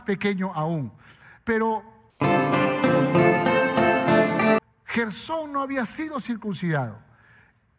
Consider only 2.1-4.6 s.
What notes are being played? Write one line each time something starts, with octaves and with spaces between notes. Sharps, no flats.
D3 G3 C4 F4 A4
G3 D4 G4 C5
D3 F3 C4
F3 A3 F4 A4
C4 A4 C5
A3 C4 F4 A4
F3 A3 D4
A3 D4 G4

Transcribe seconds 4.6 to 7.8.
Gersón no había sido circuncidado.